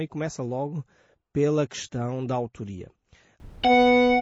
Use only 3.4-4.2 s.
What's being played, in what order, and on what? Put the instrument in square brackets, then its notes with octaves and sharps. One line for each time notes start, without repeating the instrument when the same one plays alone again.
[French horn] B3 [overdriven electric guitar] F#5